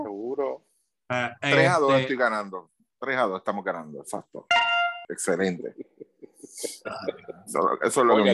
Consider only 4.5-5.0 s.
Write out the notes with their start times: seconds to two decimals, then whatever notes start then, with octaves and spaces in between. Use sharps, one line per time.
4.51 F5
4.56 A#5
4.61 F5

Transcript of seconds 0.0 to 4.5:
seguro. Eh, 3 a 2 este, estoy ganando. 3 a 2 estamos ganando, exacto.